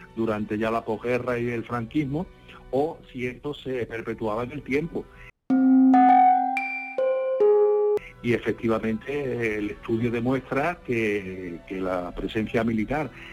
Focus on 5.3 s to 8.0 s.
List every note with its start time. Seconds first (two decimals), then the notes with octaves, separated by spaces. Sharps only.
5.50 C4
5.94 F#5
6.09 G5
6.57 D7
6.98 C5
7.40 G#4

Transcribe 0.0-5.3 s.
durante ya la posguerra y el franquismo, o si esto se perpetuaba en el tiempo.